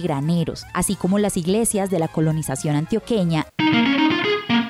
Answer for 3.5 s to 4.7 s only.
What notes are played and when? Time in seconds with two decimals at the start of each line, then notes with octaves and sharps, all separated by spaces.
3.60 D#4
3.73 A#3
3.86 C#4
3.99 D#4
4.12 F4
4.25 G#4
4.50 A#3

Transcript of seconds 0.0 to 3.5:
graneros, así como las iglesias de la colonización antioqueña